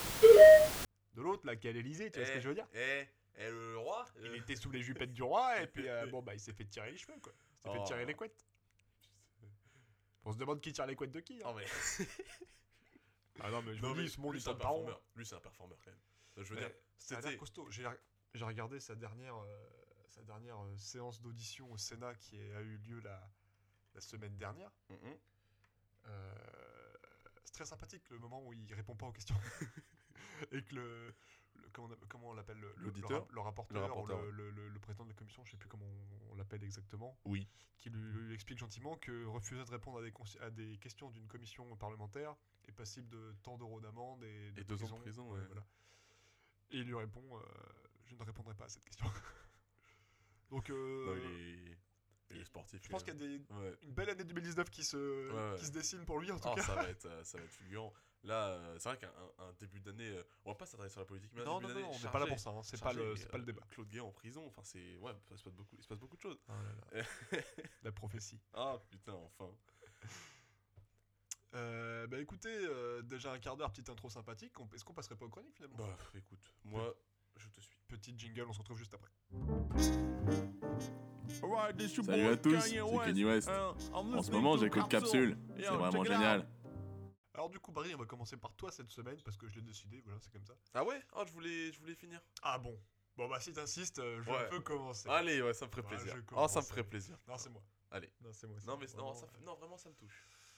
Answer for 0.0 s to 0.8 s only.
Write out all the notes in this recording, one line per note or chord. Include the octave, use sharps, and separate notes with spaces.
A4
A#4
G#4
D#5